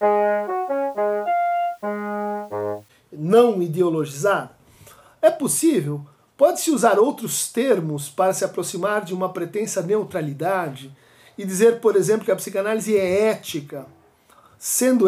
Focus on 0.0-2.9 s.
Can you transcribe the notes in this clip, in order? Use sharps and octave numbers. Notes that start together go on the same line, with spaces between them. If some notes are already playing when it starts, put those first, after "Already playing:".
G#3
F#4
C#4
G#3
F5
G#3
G#2